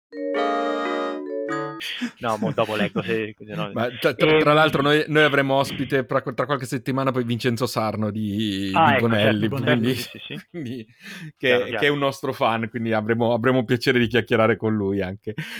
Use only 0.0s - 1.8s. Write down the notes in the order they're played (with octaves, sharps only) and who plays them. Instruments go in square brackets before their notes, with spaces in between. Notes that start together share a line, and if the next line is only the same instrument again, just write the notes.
[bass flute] D4 [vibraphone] A#4 C#5
[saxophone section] G#3 A#3 D#5 [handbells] G#4 A4 F5
[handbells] F#4
[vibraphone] A4 C#5
[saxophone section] D3 [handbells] E4 D#6 G#6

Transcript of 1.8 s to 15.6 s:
no mo dopo leggo se, se no. Ma, tra, tra, e, tra, l'altro noi, noi, avremo ospite tra, tra, qualche settimana poi Vincenzo Sarno di, ah, di ecco, Bonelli, certo, Bonelli quindi, sì, sì. Quindi, che, chiaro, chiaro. che, è un nostro fan, quindi avremo, avremo piacere di chiacchierare con lui anche.